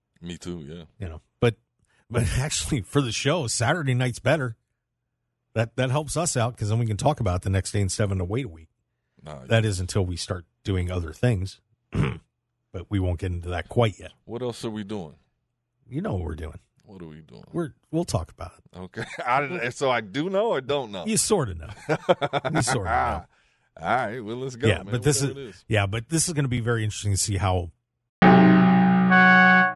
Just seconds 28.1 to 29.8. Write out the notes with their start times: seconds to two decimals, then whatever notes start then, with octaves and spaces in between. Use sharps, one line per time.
28.22 B1 G#2 C3 F#3
29.10 C#5 F#5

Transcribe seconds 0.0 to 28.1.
Me too. Yeah. You know, but but actually for the show, Saturday night's better. That that helps us out because then we can talk about the next day instead of to wait a week. Nah, That is until we start doing other things. but we won't get into that quite yet. what else are we doing? You know what we're doing. What are we doing? We're we'll talk about it. Okay. I, so I do know or don't know? You sort of know. you sort of know. All right. Well, let's go. yeah, man, but this is, it yeah, but this is going to be very interesting to see how